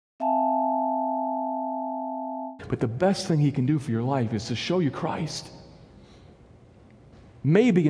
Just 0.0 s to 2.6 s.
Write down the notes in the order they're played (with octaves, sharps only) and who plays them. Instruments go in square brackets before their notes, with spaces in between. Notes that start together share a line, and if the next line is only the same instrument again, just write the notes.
[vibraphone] C4 E5 F5 G#5 A5